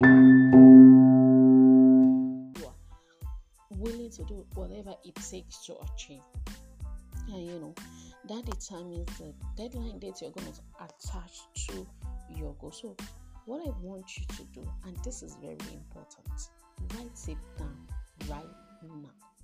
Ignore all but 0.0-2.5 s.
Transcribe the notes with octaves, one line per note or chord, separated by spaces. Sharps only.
C3 A6
C3